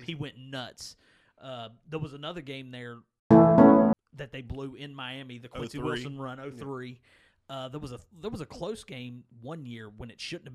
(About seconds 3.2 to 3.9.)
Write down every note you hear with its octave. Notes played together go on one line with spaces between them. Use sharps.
E3 A3
A3 B3 C#4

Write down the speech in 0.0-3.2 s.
crazy. He went nuts. Uh, there was another game there